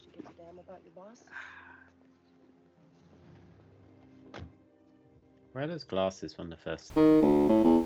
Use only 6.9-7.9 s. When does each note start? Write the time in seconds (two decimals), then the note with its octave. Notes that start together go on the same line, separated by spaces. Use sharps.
6.96 D#3
7.22 D2
7.49 A2
7.64 E2